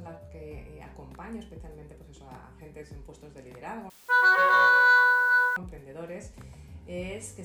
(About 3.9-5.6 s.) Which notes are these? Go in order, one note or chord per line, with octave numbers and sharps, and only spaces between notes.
B4
F#4
C#5
B4
B4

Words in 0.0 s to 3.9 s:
a las que acompaño, especialmente pues eso, a agentes en puestos de liderazgo,